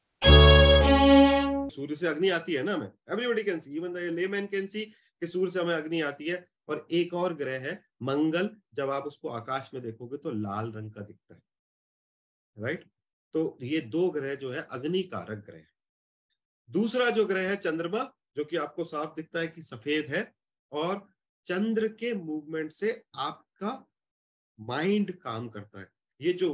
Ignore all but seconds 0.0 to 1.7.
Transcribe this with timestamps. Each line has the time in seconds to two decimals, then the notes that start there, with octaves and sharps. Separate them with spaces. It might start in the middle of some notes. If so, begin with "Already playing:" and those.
0.24 D2 C#5 G#6
0.82 C#4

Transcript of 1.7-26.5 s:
सूर्य से अग्नि आती है ना हमें। Everybody can see even the layman can see कि सूर्य से हमें अग्नि आती है। और एक और ग्रह है, मंगल। जब आप उसको आकाश में देखोगे तो लाल रंग का दिखता है। राइट तो ये दो ग्रह जो है अग्नि कारक ग्रह। दूसरा जो ग्रह है, चंद्रमा, जो कि आपको साफ़ दिखता है कि सफ़ेद है, और चंद्र के मूवमेंट से आपका माइंड काम करता है। ये जो